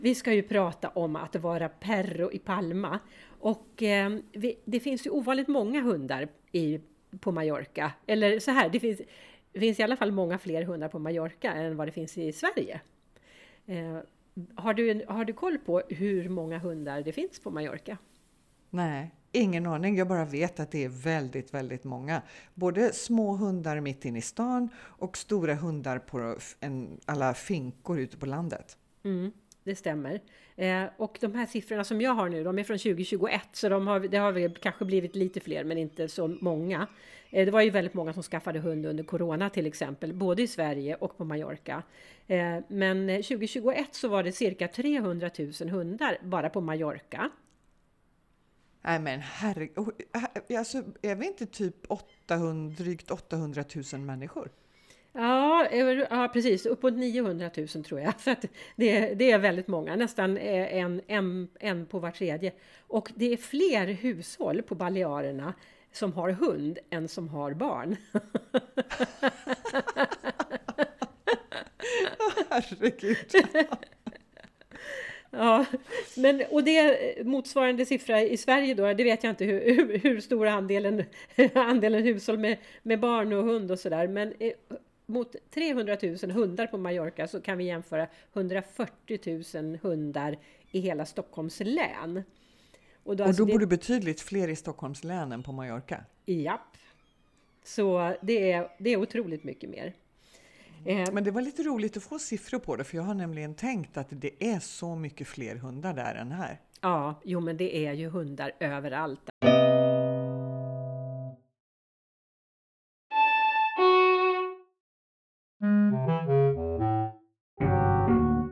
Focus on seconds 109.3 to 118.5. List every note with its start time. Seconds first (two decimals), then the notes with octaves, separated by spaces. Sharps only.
109.42 C3 B3 D#5
113.13 A5
113.78 F#4
115.62 G#3
115.91 C3
116.07 E3
116.26 C#3
116.54 E2
116.78 A2
117.60 G1 F#2 C3 F#3 F#4 G4
118.08 D1 G#1 A#3 F#4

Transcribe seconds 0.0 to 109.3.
Vi ska ju prata om att vara perro i Palma. Och eh, vi, det finns ju ovanligt många hundar i, på Mallorca. Eller så här, det finns, det finns i alla fall många fler hundar på Mallorca än vad det finns i Sverige. Eh, har du, har du koll på hur många hundar det finns på Mallorca? Nej, ingen aning. Jag bara vet att det är väldigt, väldigt många. Både små hundar mitt inne i stan och stora hundar på en, alla finkor ute på landet. Mm det stämmer. Eh, och de här siffrorna som jag har nu, de är från 2021, så de har, det har väl kanske blivit lite fler, men inte så många. Eh, det var ju väldigt många som skaffade hund under Corona till exempel, både i Sverige och på Mallorca. Eh, men eh, 2021 så var det cirka 300 000 hundar bara på Mallorca. Nej men herregud, eh, alltså, är vi inte typ 800, drygt 800 000 människor? Ja, ja, precis. Uppåt 900 000 tror jag. Så det, är, det är väldigt många, nästan en, en, en på var tredje. Och det är fler hushåll på Balearerna som har hund än som har barn. Herregud. Ja, men, och det motsvarande siffra i Sverige då, det vet jag inte hur, hur, hur stor andelen, andelen hushåll med, med barn och hund och sådär. Men eh, mot 300 000 hundar på Mallorca så kan vi jämföra 140 000 hundar i hela Stockholms län. Och då, och alltså då bor det betydligt fler i Stockholms län än på Mallorca? Japp. Så det är, det är otroligt mycket mer. Eh, Men det var lite roligt att få siffror på det, för jag har nämligen tänkt att det är så mycket fler hundar där än här. Ja, jo men det är ju hundar överallt.